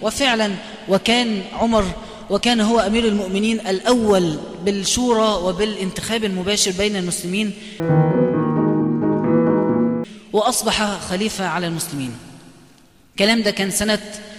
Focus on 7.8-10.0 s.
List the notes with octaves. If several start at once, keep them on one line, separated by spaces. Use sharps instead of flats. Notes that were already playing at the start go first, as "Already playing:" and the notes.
Already playing: E3
D#3
F#3 B3
A#2 D#3
G#3 D#4 F#4
A#2
G#3 D#4 F#4
A#2 E3
G#3 D#4 F#4
A#2